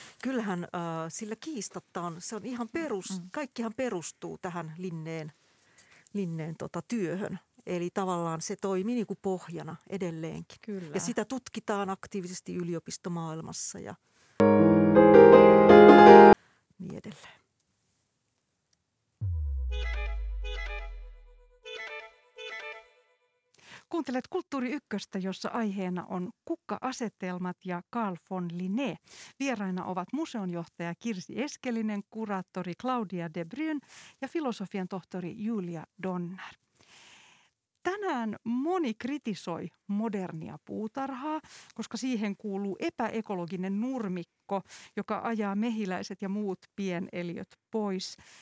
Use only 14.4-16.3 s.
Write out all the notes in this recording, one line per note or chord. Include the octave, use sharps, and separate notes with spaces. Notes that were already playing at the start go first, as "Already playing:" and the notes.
Already playing: G#2 A#4 C#5
E3
E3 G#4 C5
G4 A#4
G#3 G#4 C5
G#3 F4 G#4
F4 G#4
G#4
G#3 G4 A#4